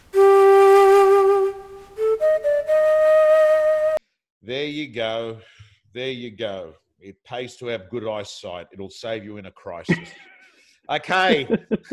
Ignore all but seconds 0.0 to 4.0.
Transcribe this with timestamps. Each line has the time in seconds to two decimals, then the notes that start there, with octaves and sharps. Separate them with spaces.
0.15 G4
1.98 A4
2.20 D#5
2.44 D5
2.67 D#5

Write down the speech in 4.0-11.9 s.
There you go. There you go. It pays to have good eyesight. It'll save you in a crisis. Okay.